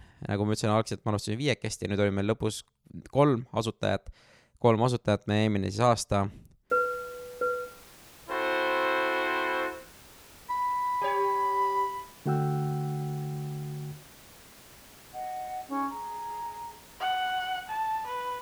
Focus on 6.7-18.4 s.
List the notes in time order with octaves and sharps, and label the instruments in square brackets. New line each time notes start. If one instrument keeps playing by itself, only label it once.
[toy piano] B4
B4
[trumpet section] C4 E4 F#4 A4 C5
[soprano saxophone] B5
[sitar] G4 C#5
[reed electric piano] D3 A3 F#4 F#5 G5 E6
[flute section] D#5 F#5
C#4 D#4 G#4
G#4 A#5
[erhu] F#5
A5
B4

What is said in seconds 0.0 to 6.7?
nagu ma ütlesin, algselt ma alustasin viiekesti, nüüd oli meil lõpus kolm asutajat, kolm asutajat, me eelmine siis aasta.